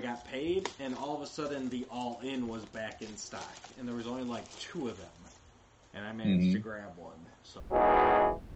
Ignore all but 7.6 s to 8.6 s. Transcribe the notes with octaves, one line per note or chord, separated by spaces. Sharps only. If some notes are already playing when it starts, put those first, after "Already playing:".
G#2 B2 D#3 E3 F#3 G#4